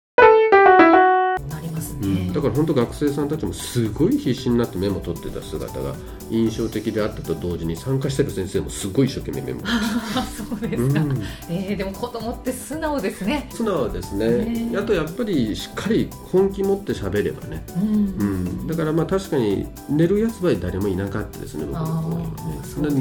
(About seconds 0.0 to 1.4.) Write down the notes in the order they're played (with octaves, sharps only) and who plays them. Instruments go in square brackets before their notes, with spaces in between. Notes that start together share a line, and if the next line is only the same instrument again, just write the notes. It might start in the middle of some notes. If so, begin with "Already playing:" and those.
[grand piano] B4
A4
G4
F#4
E4
F#4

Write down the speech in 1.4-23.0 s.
だから本当学生さんたちもすごい必死になってメモ取ってた姿が印象的であったと同時に参加してる先生もすごい一生懸命メモそうですか、うん。えーでも子供って素直ですね。素直ですね。ねあとやっぱりしっかり本気持って喋ればね、うん。うん、だからまあ確かに寝るやつは誰もいなかったですね僕の講演はね。